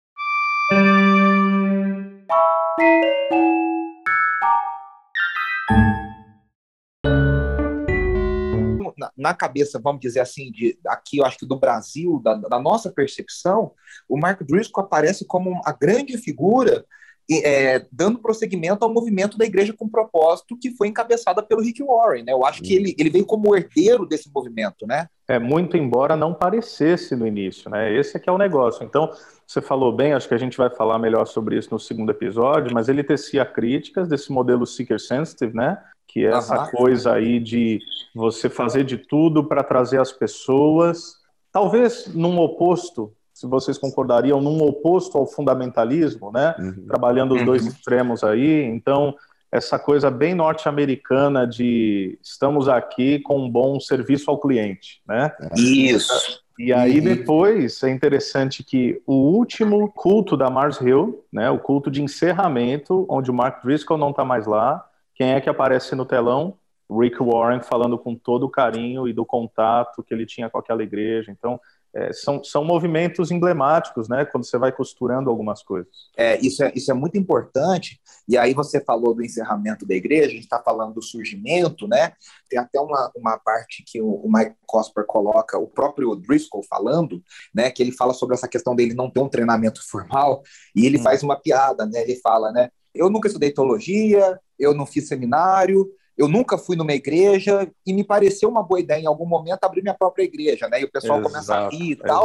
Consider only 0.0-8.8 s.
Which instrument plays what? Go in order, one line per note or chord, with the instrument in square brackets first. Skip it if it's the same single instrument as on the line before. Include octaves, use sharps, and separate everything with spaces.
[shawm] D6
[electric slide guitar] G3 [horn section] D5
[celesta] E5 G#5 B5 C#6 E6
E4 E5 A#5 B6 C7 D#7
C#5 D5 F7
E4 F#5 G#5 E7
E6 F#6 G#6 A6 C#7
G5 G#5 A#5 D6
[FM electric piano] F6 G6 A6 A#6
D#6 E6 G6 A#6 B6
C2 G#2 A3 G5 A5 G#6
[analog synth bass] C#2 [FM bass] C#3 [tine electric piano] A4 D5 F#6
[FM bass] D4
[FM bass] G1 [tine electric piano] D2 F#4 B6 [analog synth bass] G2
[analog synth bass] G#3
[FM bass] A2